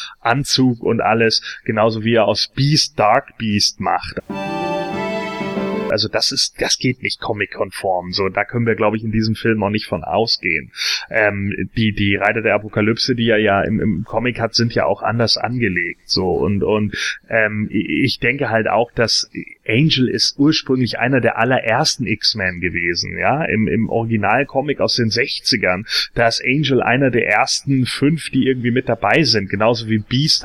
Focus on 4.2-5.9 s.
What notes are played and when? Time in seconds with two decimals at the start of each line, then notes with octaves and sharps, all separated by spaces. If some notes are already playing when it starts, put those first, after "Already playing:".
4.30 G3 D4 G4 D5 A5
4.45 E3
4.61 F3
4.93 G3 E4 A4 E5
5.09 A3
5.40 G3
5.56 G3 E4 A4 C5
5.73 A3